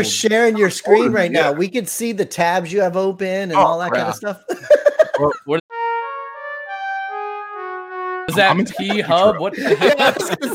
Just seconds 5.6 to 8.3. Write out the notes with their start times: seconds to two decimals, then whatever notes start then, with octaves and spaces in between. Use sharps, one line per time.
5.71 A#4
6.02 C#5
6.35 D5
6.68 G5
7.10 G#4
7.55 F#4
7.89 F#4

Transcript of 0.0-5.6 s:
sharing your screen Older, right now. We can see the tabs you have open and Oh, all that kind of stuff. what